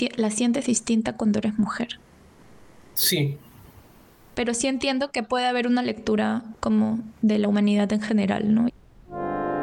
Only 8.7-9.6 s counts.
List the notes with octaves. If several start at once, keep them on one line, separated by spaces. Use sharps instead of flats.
G1 G2 D3 G#3 C4 F4